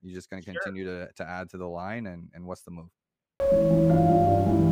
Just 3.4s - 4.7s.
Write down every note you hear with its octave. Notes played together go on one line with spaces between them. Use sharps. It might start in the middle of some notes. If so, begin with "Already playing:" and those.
Already playing: C#5
E3
E3
G2 F5
G2
G2
E3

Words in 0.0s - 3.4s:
You're just going to continue sure. to to add to the line and and what's the move?